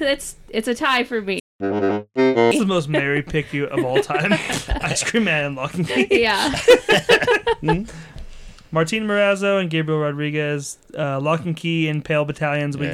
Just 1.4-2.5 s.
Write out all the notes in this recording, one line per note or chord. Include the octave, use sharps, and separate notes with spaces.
G2
G#2
G2
G#2
C3
A#2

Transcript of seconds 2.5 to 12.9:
It's the most Mary pick you of all time. Ice Cream Man and Locke and Key. yeah. Martin Morazzo and Gabriel Rodriguez, uh, Locke and Key in Pale Battalions we Yeah.